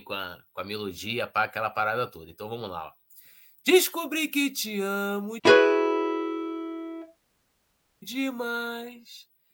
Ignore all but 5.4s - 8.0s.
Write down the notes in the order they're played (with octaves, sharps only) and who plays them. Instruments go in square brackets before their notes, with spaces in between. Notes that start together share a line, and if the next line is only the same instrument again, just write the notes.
[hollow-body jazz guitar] E4 F#4 G#4 A#4 B4 C#5